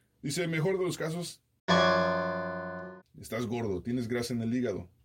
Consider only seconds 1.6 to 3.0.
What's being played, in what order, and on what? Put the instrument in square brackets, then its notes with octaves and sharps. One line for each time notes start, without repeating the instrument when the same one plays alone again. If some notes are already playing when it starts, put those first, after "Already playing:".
[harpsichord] F#2 F3 D5 G#5 C#6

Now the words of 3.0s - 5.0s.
estás gordo, tienes grasa en el hígado.